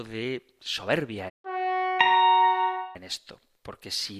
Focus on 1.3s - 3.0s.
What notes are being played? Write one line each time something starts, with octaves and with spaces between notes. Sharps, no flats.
F#4
F#4 A#5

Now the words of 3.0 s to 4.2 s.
en esto, porque si